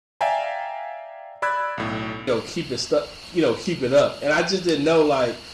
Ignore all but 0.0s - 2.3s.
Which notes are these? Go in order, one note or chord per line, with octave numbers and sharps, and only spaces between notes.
D5 E5 F5 G5 G#5 A#5
D5 B5 E6 F#6 G#6
B1 A2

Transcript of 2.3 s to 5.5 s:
know keep it stuff, you know, keep it up? And I just didn't know, like,